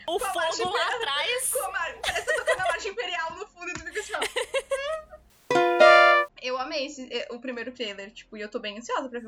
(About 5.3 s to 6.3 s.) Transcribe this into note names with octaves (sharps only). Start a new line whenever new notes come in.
F4 B4
D5 D#5 F5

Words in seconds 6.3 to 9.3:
Eu amei esse, eh, o primeiro trailer, tipo, e eu tô bem ansiosa pra ver